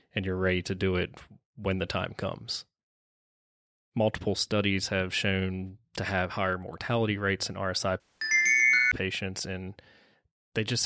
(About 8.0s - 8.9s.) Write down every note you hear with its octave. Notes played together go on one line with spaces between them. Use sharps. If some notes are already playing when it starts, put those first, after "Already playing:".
A6
C7
C#7
C7
F#6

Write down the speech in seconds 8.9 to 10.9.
patients, and they just